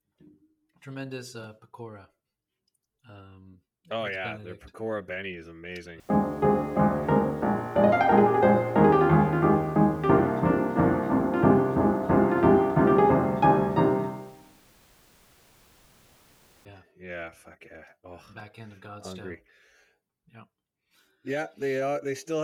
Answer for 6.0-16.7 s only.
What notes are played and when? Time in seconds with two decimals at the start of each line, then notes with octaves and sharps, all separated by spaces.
6.09 D2 D3 G#3 C4
6.42 D2 D3 G#3 C4 G#4
6.76 D2 D3 G#3 C4
7.08 D2 D3 G#3 C4 A#4
7.42 A#1 A#2 G#3
7.76 A#1 A#2 G#3 D5
7.84 D#5
7.92 F5
8.01 G5
8.09 A#1 A#2 G#3 A#4
8.17 G#4
8.26 G4
8.34 G#4
8.42 A#1 A#2 G#3 C5
8.76 D#2 D#3 G#3 A#4
8.84 G#4
8.92 G4
9.01 F4
9.09 D#2 D#3 G#3
9.33 F4
9.42 D#2 D#3 G#3 G4
9.76 D#2 D#3 G#3
10.04 G4
10.09 C2 C3 F3 A#3 D4 F4
10.42 C2 C3 F3 A#3 D4
10.76 C2 C3 F3 A#3 D4
11.09 C2 C3 F3 A#3 D4
11.34 F4
11.43 C2 C3 F3 G#3 D4 G4
11.76 C2 C3 F3 G#3 D4
12.09 C2 C3 F3 G#3 D4
12.31 F4
12.43 C2 C3 F3 G#3 D4 G4
12.76 D2 C3 D#3 G3 F4
12.87 G4
12.98 G#4
13.09 D2 C3 D#3 G3 C5
13.42 D2 C3 D#3 G3 G#5
13.76 C3 D#3 G3 A#5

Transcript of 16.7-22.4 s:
Yeah. yeah, fuck yeah. Oh, back end of God's hungry. Yeah. Yeah, they uh, they still